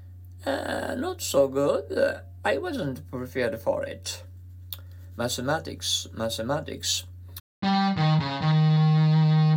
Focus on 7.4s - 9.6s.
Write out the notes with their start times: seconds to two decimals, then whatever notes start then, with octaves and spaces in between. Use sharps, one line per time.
7.63 G3
7.97 D#3
8.20 C#3
8.41 D#3